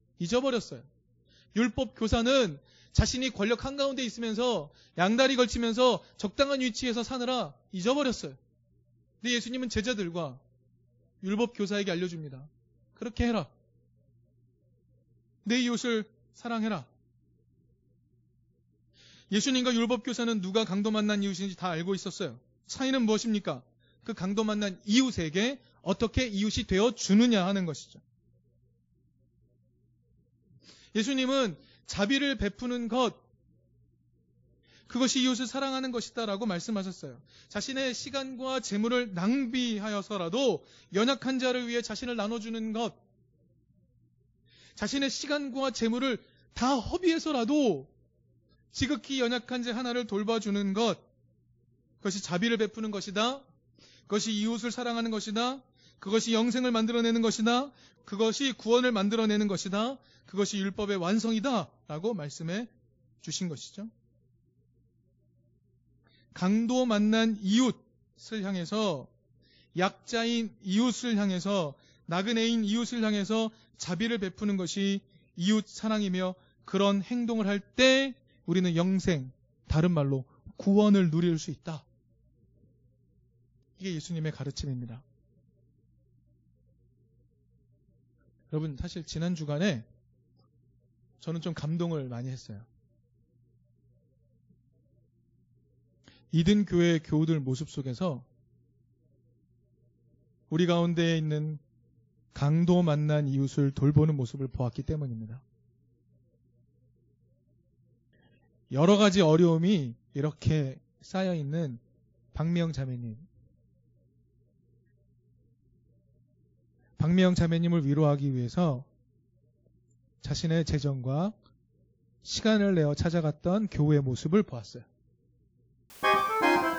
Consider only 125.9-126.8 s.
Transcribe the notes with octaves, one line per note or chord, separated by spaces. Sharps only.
G4 C5 D#5 G#5 C#6
D6
A4
C#4 D#4 F4 G5 G#5 C6
E4 C5